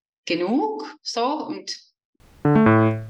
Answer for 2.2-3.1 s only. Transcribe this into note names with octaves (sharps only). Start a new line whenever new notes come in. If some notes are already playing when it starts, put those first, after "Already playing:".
D3
A3
A2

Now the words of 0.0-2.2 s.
genug, so und